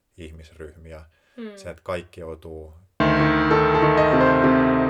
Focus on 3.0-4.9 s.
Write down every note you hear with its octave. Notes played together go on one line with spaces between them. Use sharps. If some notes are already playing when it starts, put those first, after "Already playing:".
Already playing: D2 D#3 C5
D#3
D#3 A4
A4
D#3
D#5
C3
C5
C3